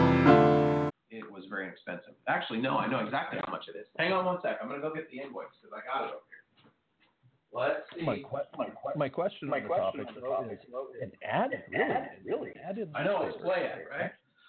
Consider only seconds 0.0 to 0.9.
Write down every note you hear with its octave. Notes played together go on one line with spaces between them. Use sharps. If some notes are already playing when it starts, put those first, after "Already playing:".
Already playing: F2 C3 E3 G3
D3 A3 D4 F4